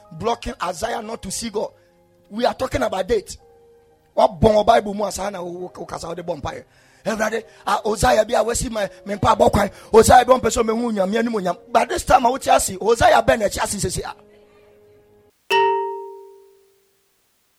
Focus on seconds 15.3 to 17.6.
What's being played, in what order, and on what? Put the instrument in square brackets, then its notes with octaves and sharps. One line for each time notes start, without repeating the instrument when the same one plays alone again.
[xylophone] G4 A4 A#5 A#6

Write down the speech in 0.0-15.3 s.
blocking Isaiah not to see God. We are talking about date. What bomb Bible mu asana ukasa de bomb pie. Everybody, ah, Uzziah away see my me pa bokwan. Uzziah on person me hu nyam anim nyam. But this time I would see Uzziah be na chasi sisi.